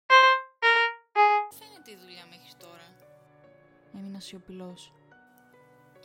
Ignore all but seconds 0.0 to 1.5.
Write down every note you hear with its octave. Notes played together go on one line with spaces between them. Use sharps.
C5
A#4
G#4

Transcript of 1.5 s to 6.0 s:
φαίνεται η δουλειά μέχρι τώρα; Έμεινα σιωπηλός.